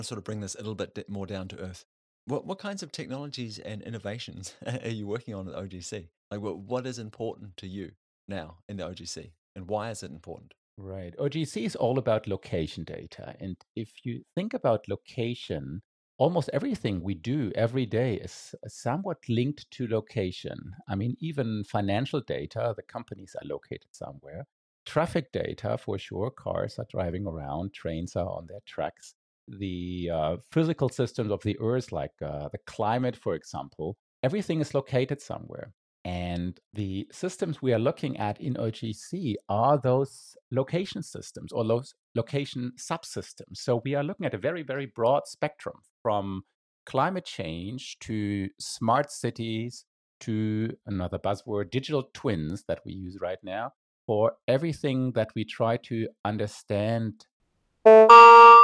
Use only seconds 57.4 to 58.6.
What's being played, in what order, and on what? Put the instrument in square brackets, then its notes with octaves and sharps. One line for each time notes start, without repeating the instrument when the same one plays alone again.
[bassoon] A3
[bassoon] A#4 [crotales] D6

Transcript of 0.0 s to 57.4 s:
to sort of bring this a little bit more down to earth. What, what kinds of technologies and innovations are you working on at OGC? Like, what, what is important to you now in the OGC, and why is it important? Right. OGC is all about location data. And if you think about location, almost everything we do every day is somewhat linked to location. I mean, even financial data, the companies are located somewhere. Traffic data, for sure, cars are driving around, trains are on their tracks. The uh, physical systems of the earth, like uh, the climate, for example, everything is located somewhere. And the systems we are looking at in OGC are those location systems or those location subsystems. So we are looking at a very, very broad spectrum from climate change to smart cities to another buzzword, digital twins that we use right now for everything that we try to understand